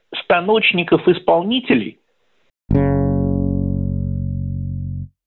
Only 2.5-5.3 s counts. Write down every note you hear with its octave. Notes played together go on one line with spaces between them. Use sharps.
F#1 C#3